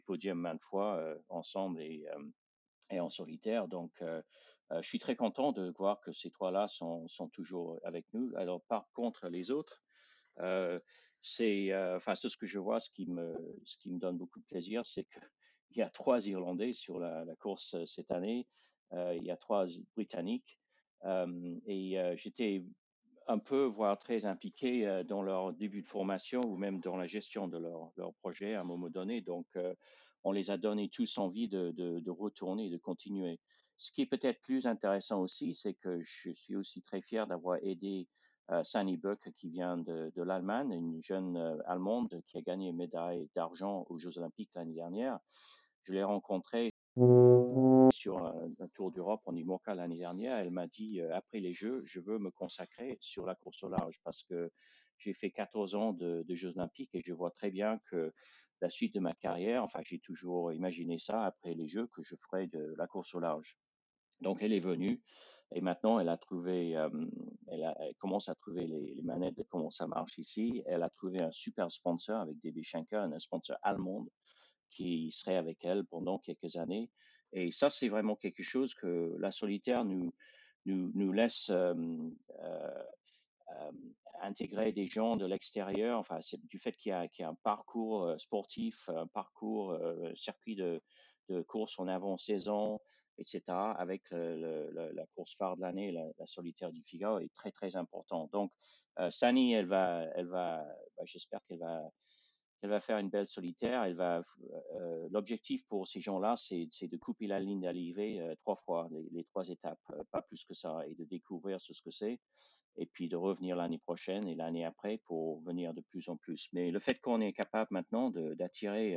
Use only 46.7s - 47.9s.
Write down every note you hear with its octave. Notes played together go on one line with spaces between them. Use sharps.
B2
C3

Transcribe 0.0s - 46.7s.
podium maintes fois ensemble et en solitaire. Donc, euh, euh, je suis très content de voir que ces trois-là sont, toujours avec nous. Alors, par contre, les autres, euh, c'est, euh, enfin, c'est ce que je vois, ce qui me, ce qui me donne beaucoup de plaisir, c'est qu'il y a trois Irlandais sur la, course euh, cette année. il y a trois Britanniques. et j'étais un peu, voire très impliqué dans leur début de formation ou même dans la gestion de leur, leur projet à un moment donné. Donc, on les a donné tous envie de, de, de retourner, de continuer. Ce qui est peut-être plus intéressant aussi, c'est que je suis aussi très fier d'avoir aidé euh, Sunny Buck qui vient de, de l'Allemagne, une jeune euh, Allemande qui a gagné une médaille d'argent aux Jeux Olympiques l'année dernière. Je l'ai rencontrée